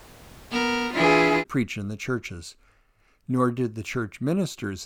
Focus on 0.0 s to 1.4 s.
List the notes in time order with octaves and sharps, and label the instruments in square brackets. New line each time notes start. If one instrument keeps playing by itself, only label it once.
[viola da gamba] B3 A#4
[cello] E3 G#4 [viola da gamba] D4 E4 F4